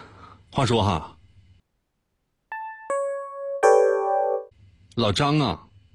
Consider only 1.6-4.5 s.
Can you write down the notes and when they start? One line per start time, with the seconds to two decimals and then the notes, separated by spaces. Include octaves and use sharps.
2.52 A5
2.90 C#5
3.63 G4 A4 B4 C#5 D5 G5